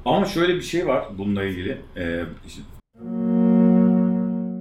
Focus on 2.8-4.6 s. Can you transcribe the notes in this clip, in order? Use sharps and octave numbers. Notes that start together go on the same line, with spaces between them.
F#3 A#3